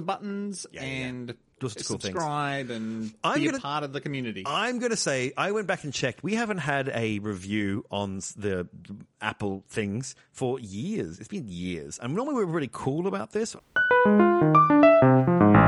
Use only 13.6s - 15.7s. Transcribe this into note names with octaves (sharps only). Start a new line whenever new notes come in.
F#6
B4
G#3
F4
D#3
D6
D4
E5
C3
F3
G#2
A1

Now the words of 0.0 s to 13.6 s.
buttons yeah. and Those are cool things. subscribe and I'm be gonna- a part of the community. I'm going to say I went back and checked. We haven't had a review on the Apple things for years. It's been years. And normally we're really cool about this.